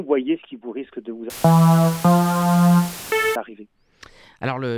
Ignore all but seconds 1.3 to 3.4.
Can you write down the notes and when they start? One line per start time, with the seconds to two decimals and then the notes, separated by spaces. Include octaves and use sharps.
1.44 E3
2.04 F3
3.12 A4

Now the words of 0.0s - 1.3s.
voyez ce qui vous risque de vous